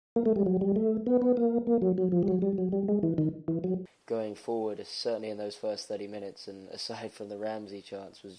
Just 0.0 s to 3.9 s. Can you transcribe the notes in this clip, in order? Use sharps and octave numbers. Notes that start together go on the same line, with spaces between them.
A#3
A3
G3
F#3
G3
A3
B3
B3
A#3
A#3
F#3
F#3
F3
G3
F#3
G3
F#3
G3
G#3
E3
D#3
E3
F#3